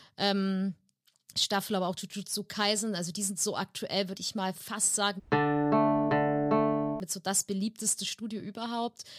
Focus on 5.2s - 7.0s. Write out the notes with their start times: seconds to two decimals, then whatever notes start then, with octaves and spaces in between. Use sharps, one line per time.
5.32 D3 D4
5.72 A3
6.11 D3
6.51 A3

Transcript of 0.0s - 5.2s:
Ähm, Staffel, aber auch Jujutsu Kaisen, also die sind so aktuell, würde ich mal fast sagen,